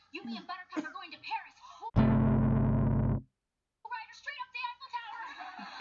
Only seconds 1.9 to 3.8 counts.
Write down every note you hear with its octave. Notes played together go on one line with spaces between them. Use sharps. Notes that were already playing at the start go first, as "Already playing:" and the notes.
G1 C3 A3